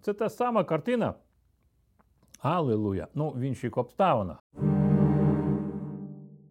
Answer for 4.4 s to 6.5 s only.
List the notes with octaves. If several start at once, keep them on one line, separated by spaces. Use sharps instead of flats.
E2 D3 D#3 G3 G#3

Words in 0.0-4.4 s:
Це та сама картина. Аллилуйя. Ну, в інших обставинах.